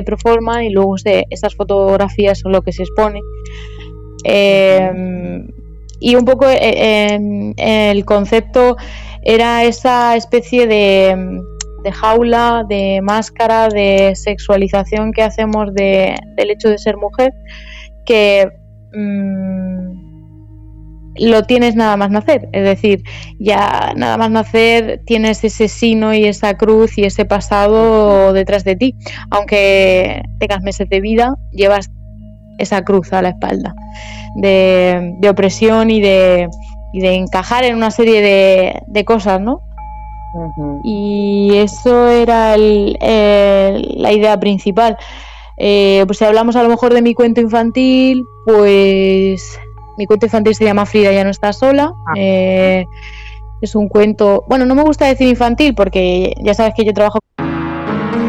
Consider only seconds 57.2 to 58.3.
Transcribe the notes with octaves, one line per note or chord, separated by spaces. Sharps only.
E2 C#3 E3
F#2 D#3 G#3 A3
A#3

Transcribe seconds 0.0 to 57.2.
performance y luego se, estas fotografías son lo que se expone. Em, y un poco eh, em, el concepto era esa especie de, jaula, de máscara, de sexualización que hacemos de, del hecho de ser mujer, que mm, lo tienes nada más nacer, es decir, ya nada más nacer tienes ese sino y esa cruz y ese pasado detrás de ti, aunque tengas meses de vida, llevas esa cruz a la espalda de, opresión y de, y de, encajar en una serie de, cosas, ¿no? Y eso era la idea principal. Eh, pues si hablamos a lo mejor de mi cuento infantil, pues mi cuento infantil se llama Frida ya no está sola. Ah. Eh, es un cuento, bueno, no me gusta decir infantil porque ya sabes que yo trabajo